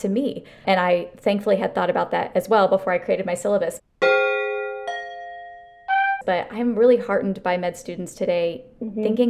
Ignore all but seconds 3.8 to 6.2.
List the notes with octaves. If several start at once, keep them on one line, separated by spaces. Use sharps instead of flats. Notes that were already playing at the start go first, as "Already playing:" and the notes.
G#4 C5 G5
F5
G5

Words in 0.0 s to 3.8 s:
to me. And I thankfully had thought about that as well before I created my syllabus.